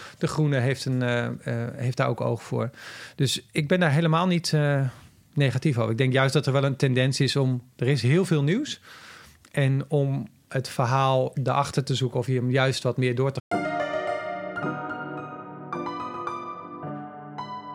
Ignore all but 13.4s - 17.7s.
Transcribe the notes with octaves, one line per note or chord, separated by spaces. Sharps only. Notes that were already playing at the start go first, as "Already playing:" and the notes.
D#3 F#3 D4 F5
D#5
D5
D#5
F5
F6
D3 F#3 B3 D#4 D#6
F6
D#6
F3 B3 D4 D6
B5
D#6
D#6
D6
D3 G#3 D4
B5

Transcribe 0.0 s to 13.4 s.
De Groene heeft, een, uh, heeft daar ook oog voor. Dus ik ben daar helemaal niet negatief over. Ik denk juist dat er wel een tendens is om... Er is heel veel nieuws. En om het verhaal daarachter te zoeken of je hem juist wat meer door te